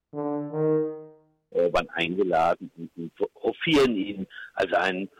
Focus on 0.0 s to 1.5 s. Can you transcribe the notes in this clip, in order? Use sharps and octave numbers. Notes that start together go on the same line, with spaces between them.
D3
D#3